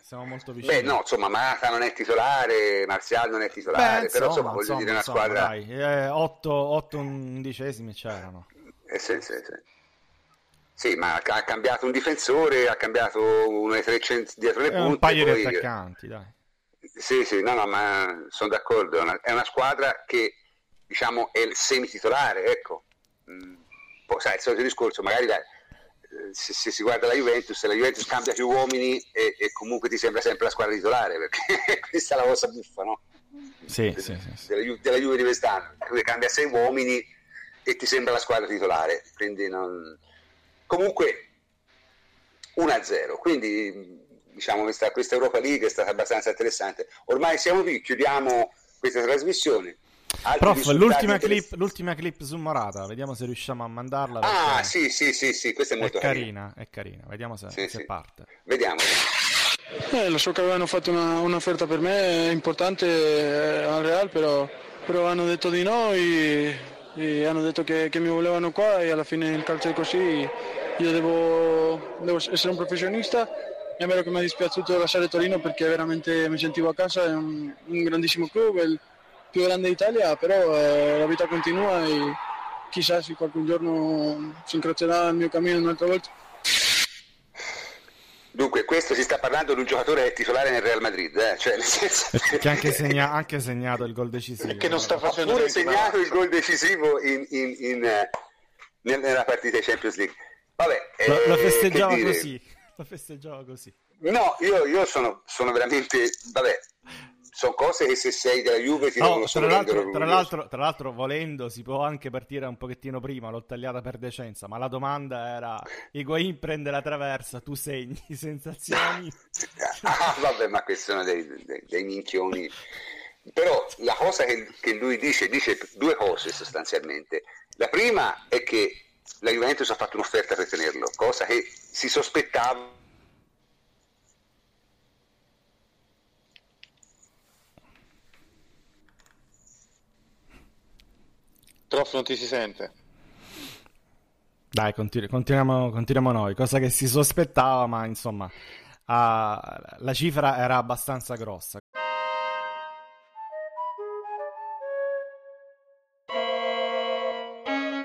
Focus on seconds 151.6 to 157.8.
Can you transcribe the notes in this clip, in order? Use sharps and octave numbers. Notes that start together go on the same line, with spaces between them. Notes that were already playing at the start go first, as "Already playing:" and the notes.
C5 D#5 A#5
A5
D#5
B5
G#4
G#5
D5
A5
C#5
A#3 C5 E5 B5 C#6
C#4 D#5 D#6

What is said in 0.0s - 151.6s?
Siamo molto vicini. Beh, no, insomma, Mata non è titolare, Martial non è titolare, Beh, però insomma, voglio dire, una squadra. Dai, eh, 8, 8 undicesimi c'erano. Eh, sì, sì, sì. Sì, ma ha cambiato un difensore, ha cambiato uno dei tre cent- dietro le punte. un paio di attaccanti, dai. Sì, sì, no, no, ma sono d'accordo. È una, è una squadra che, diciamo, è il semititolare, ecco. Mm, sai, il solito discorso, magari dai, eh, se, se si guarda la Juventus, la Juventus cambia più uomini e, e comunque ti sembra sempre la squadra titolare, perché questa è la cosa buffa, no? Sì, sì, sì, sì. Della, Ju- della Juve di quest'anno, cambia sei uomini e ti sembra la squadra titolare, quindi non... Comunque 1-0, quindi diciamo questa, questa Europa League è stata abbastanza interessante. Ormai siamo qui, chiudiamo questa trasmissione. Altri Prof, l'ultima clip, l'ultima clip su Morata, vediamo se riusciamo a mandarla. Ah, sì, sì, sì, sì, questa è è molto carina, è carina. Vediamo se, Sì, se sì. parte. Vediamo. Eh, lo so che avevano fatto una, un'offerta per me importante eh, al Real, però, però hanno detto di no e, e hanno detto che, che mi volevano qua e alla fine il calcio è così, io devo, devo essere un professionista. È vero che mi è dispiaciuto lasciare Torino perché veramente mi sentivo a casa, è un, un grandissimo club, è il più grande d'Italia, però eh, la vita continua e chissà se qualche giorno si incrocerà il mio cammino un'altra volta. Dunque, questo si sta parlando di un giocatore titolare nel Real Madrid, eh? cioè, nel senso... Che ha anche, segna- anche segnato il gol decisivo. Che non sta ha facendo pure segnato il gol decisivo in, in- in, eh, nel- nella partita di Champions League. Vabbè, Lo, eh, lo festeggiava che dire. così. Lo festeggiava così. No, io, io sono, sono veramente. Vabbè, sono cose che se sei della Juve ti Oh, devono tra, solo l'altro, tra, l'altro, tra l'altro, volendo, si può anche partire un pochettino prima. L'ho tagliata per decenza. Ma la domanda era: Higuain prende la traversa, tu segni sensazioni. Ah, vabbè, ma questi sono dei, dei- dei minchioni. Però la cosa che, che lui dice, dice due cose sostanzialmente. La prima è che la Juventus ha fatto un'offerta per tenerlo, cosa che si sospettava. Prof non ti si sente. Dai, continu- continuiamo, continuiamo noi. Cosa che si sospettava, ma insomma, ah, la cifra era abbastanza grossa.